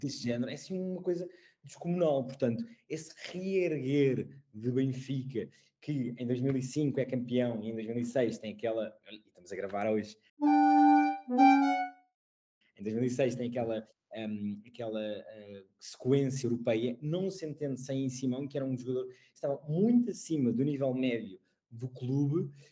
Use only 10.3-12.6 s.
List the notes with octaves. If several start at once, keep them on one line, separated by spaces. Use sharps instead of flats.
D4 G5 A5
B3
C#4 G5
F#5